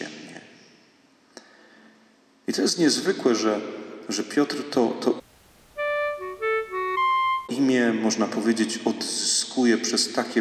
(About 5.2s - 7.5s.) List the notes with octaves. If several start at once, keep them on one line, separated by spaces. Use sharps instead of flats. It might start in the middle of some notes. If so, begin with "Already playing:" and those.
D5
F#4
A4
F#4
C6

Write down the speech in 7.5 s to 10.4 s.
imię, można powiedzieć, odzyskuje przez takie